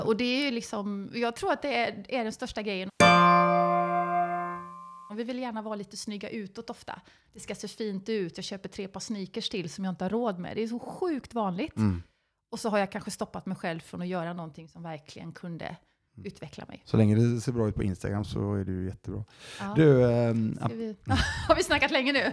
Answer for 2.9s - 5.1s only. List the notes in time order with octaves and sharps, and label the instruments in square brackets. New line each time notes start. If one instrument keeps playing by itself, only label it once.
[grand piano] F3 [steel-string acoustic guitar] D5 [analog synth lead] F5 [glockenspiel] C6 D6 D7